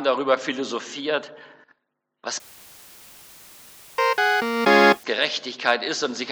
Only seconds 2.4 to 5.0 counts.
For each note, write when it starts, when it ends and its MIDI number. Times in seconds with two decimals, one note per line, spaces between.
3.98 4.13 70
3.98 4.13 72
4.18 4.40 68
4.18 4.40 78
4.42 4.65 58
4.66 4.92 56
4.66 4.92 61
4.66 4.92 65
4.66 4.92 68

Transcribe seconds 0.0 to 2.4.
darüber philosophiert, was